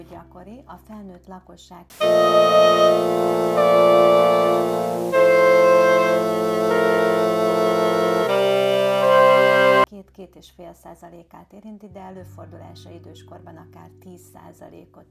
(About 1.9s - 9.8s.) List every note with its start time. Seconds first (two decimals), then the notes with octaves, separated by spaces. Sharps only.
2.01 A#2 F3 A3 D#5
3.57 D5
5.13 A2 F3 A3 C5
6.69 A#4
7.47 A#4
8.24 C3 G3
9.02 C5